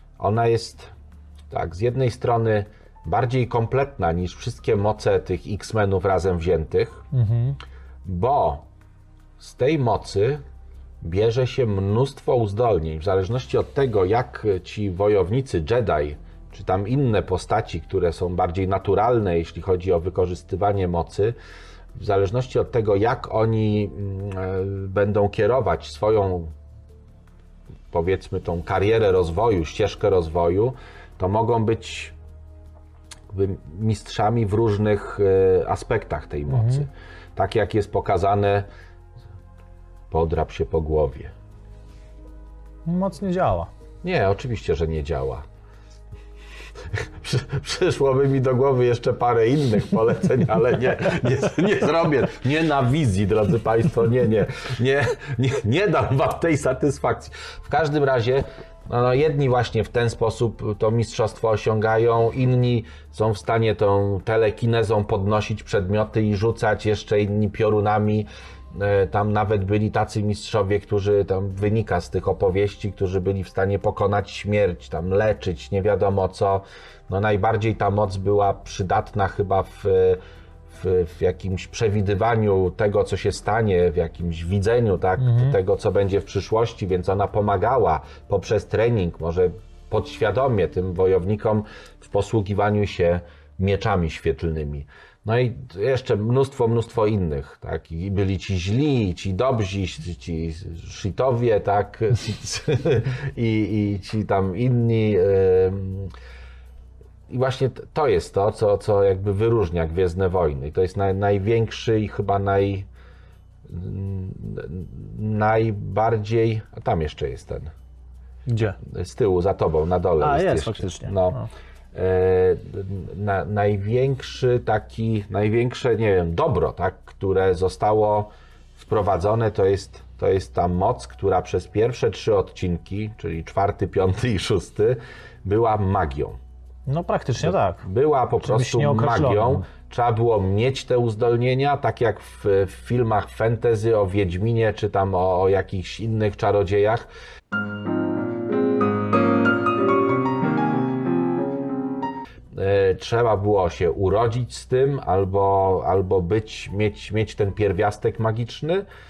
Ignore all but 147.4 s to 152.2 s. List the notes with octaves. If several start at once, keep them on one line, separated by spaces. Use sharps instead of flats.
G#2 F6
F3 C4 D#4
A#2
G#3 C4
G#2 D#6
F3 A#3 C#4 D#6
A#2 F6
D#6
G3 C#4
C#6
C3 C#6
A#5
D#3 A#3
G#5
C3
F3 C4
C#3
G#3 C4
A#5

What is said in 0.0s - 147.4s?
ona jest tak, z jednej strony bardziej kompletna niż wszystkie moce tych X-Menów razem wziętych, bo z tej mocy bierze się mnóstwo uzdolnień. W zależności od tego, jak ci wojownicy Jedi, czy tam inne postaci, które są bardziej naturalne, jeśli chodzi o wykorzystywanie mocy, w zależności od tego, jak oni mm, e, będą kierować swoją powiedzmy tą karierę rozwoju, ścieżkę rozwoju, to mogą być mistrzami w różnych e, aspektach tej mocy. Tak jak jest pokazane, podrap się po głowie. Mocnie działa. Nie, oczywiście, że nie działa. Przy, przyszłoby mi do głowy jeszcze parę innych poleceń, ale nie, nie, nie zrobię. Nie na wizji, drodzy Państwo, nie, nie, nie, nie, nie dam Wam tej satysfakcji. W każdym razie, no, no, jedni właśnie w ten sposób to mistrzostwo osiągają, inni są w stanie tą telekinezą podnosić przedmioty i rzucać, jeszcze inni piorunami. E, Tam nawet byli tacy mistrzowie, którzy tam wynika z tych opowieści, którzy byli w stanie pokonać śmierć, tam leczyć, nie wiadomo co. No najbardziej ta moc była przydatna chyba w, w, w jakimś przewidywaniu tego, co się stanie, w jakimś widzeniu tak, tego, co będzie w przyszłości, więc ona pomagała poprzez trening, może podświadomie tym wojownikom w posługiwaniu się mieczami świetlnymi. No i jeszcze mnóstwo, mnóstwo innych, tak? I byli ci źli, ci dobrzy, ci, shitowie, tak? I, I ci tam inni. I właśnie to jest to, co, co jakby wyróżnia Gwiezdne Wojny. I to jest naj, największy i chyba naj, najbardziej. A tam jeszcze jest ten. Gdzie? Z tyłu, za tobą, na dole. A, jest jeszcze. faktycznie. No. No. E, na, największy taki, największe, nie wiem, dobro, tak, które zostało wprowadzone, to jest, to jest ta moc, która przez pierwsze trzy odcinki, czyli czwarty, piąty i szósty, była magią. No praktycznie tak. Była po prostu magią. Trzeba było mieć te uzdolnienia, tak jak w, w filmach fantasy o Wiedźminie, czy tam o, o jakichś innych czarodziejach.